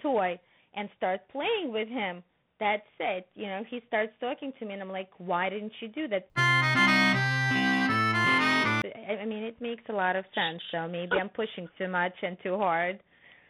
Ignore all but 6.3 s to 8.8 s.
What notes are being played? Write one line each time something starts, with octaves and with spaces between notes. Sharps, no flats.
C3 F4
D#4
G3 C4 F4
D#4
C3 G4
G3 C4
A2 A4
F4
F3 A3 C4 G4
D#4
A2 D4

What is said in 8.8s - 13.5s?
I mean, it makes a lot of sense. So maybe I'm pushing too much and too hard.